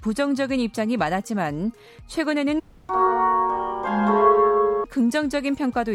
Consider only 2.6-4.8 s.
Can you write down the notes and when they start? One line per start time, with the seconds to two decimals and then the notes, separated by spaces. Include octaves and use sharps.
2.89 A#3 F#4 A#5
3.49 G3
3.83 G#3 C5 F5 G#5 A5
4.07 A3 G#4 C#5 B5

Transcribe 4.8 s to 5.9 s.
긍정적인 평가도